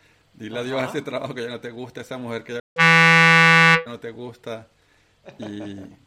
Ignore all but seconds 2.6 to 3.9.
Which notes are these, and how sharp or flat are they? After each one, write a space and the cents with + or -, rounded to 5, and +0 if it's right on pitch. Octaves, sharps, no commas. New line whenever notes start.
E3 +0